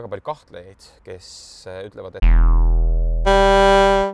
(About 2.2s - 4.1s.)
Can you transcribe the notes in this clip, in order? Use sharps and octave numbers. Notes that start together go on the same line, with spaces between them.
E1
G3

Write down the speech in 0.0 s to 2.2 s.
väga palju kahtlejaid, kes äh, ütlevad,